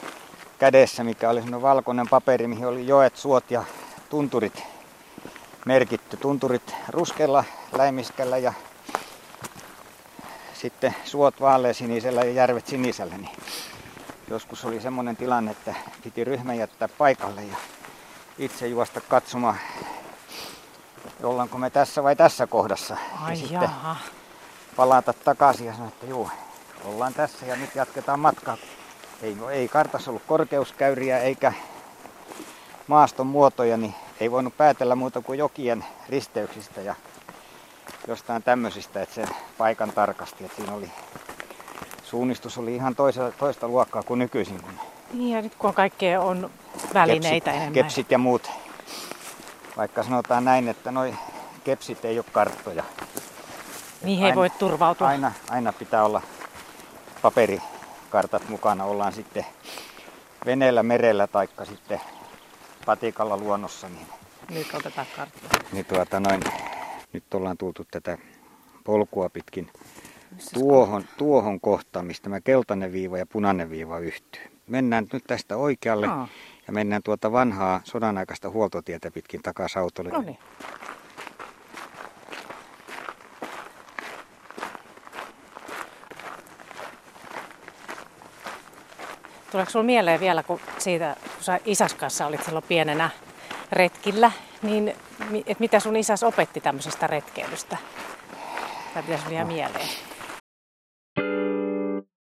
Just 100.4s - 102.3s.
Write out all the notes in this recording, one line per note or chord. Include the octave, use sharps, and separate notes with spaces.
G3 D4 G#4 B4 F6